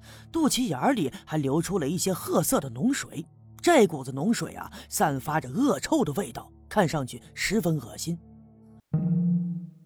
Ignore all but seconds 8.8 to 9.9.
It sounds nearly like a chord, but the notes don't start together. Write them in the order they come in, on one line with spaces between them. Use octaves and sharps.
D#3 G3 F3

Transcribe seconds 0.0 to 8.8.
肚脐眼里还流出了一些褐色的脓水。这股子脓水啊，散发着恶臭的味道，看上去十分恶心。